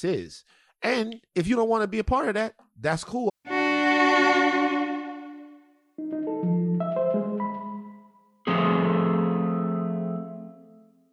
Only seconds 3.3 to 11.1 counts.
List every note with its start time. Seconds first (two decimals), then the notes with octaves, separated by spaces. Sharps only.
3.47 D4 F#4
5.98 D#4
6.13 D#4
6.27 A4
6.43 F3
6.80 E5
6.96 C5
7.14 G#3
7.40 B5
8.47 F3 A3 C4 G#4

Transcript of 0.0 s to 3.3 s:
is. And if you don't want to be a part of that, that's cool.